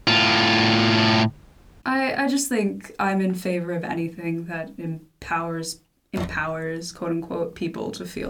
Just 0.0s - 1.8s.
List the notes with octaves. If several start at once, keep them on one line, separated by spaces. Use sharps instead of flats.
A2 F4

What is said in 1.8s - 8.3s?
I, I just think I'm in favor of anything that empowers empowers quote unquote people to feel